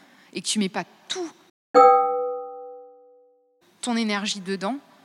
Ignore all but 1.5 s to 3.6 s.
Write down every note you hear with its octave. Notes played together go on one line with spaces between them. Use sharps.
D4 B4 G5 D#6 E6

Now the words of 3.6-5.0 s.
ton énergie dedans,